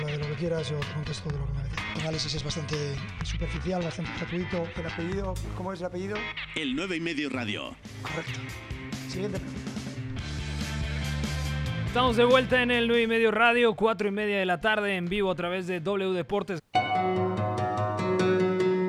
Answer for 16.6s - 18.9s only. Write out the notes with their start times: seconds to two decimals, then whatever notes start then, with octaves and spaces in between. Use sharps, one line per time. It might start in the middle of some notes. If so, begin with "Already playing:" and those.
16.75 G#2 F#5
16.95 F#3
17.16 G#2
17.37 G#2
17.58 G#2
17.77 G#2
17.99 F#3
18.19 F#3
18.40 F#3
18.60 F#3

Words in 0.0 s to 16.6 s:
Habla de lo que quieras, yo contesto de lo que me dices. El análisis es bastante superficial, bastante gratuito. ¿El apellido? ¿Cómo es el apellido? El 9 y medio radio. Correcto. Siguiente pregunta. Estamos de vuelta en el 9 y medio radio, 4 y media de la tarde en vivo a través de W Deportes.